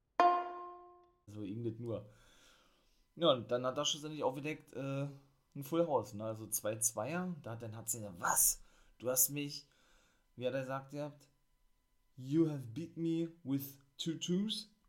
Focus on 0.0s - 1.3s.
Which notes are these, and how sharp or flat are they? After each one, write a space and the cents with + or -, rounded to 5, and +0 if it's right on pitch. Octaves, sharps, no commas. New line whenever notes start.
F4 +25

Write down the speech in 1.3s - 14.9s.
So irgendwas nur. Ja, und dann hat er schlussendlich aufgedeckt, äh, ein Full House, ne? Also zwei Zweier. Da hat dann hat sie gesagt, was? Du hast mich, wie hat er gesagt, ihr habt? You have beat me with two twos.